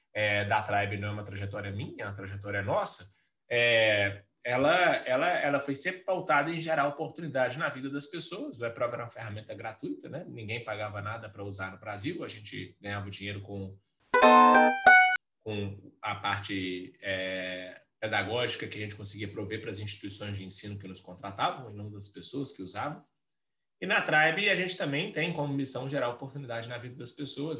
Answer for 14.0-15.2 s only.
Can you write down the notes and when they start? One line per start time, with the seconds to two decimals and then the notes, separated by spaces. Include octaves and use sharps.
14.14 B4
14.22 B3 D#4 A4 C5
14.54 G5
14.87 F#5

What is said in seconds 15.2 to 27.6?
com a parte é, pedagógica que a gente conseguia prover para as instituições de ensino que nos contratavam, e não das pessoas que usavam. E na Tribe a gente também tem como missão gerar oportunidade na vida das pessoas